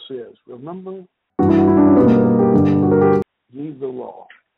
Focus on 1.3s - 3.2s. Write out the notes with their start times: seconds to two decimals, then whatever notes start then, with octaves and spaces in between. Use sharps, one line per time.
1.39 G2 E3 G3 F#4
1.48 E4
1.58 F#4
1.67 E4
1.77 D4
1.87 C#4
1.96 B2 G3 B3
2.06 A#3
2.15 B3
2.25 A#4
2.39 G4
2.54 G2 D3 G3 G4
2.83 F#4
2.91 A#4
3.01 G4